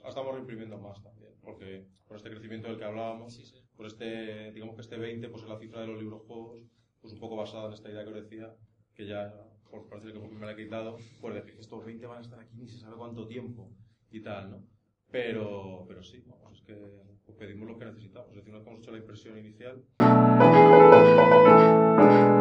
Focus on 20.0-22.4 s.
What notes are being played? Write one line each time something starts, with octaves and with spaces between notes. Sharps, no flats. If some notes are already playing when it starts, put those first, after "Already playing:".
Already playing: B2 F#3 A3 D4
E3 B3 D4 B4
G#4
G#4
B4
A4
A2 E3 B3 B4
B4
B4
E3 A3 C#4 A4
B2 G#3 B3 D4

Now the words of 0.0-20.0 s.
Ahora estamos reimprimiendo más también, porque por este crecimiento del que hablábamos, por este, digamos que este 20 pues es la cifra de los libros juegos, pues un poco basada en esta idea que os decía, que ya, por parece que por fin me la he quitado, pues decir que estos 20 van a estar aquí ni se sabe cuánto tiempo. y tal, ¿no? Pero, pero sí, vamos, es que pues, pedimos lo que necesitamos. Es decir, una vez que hemos hecho la impresión inicial,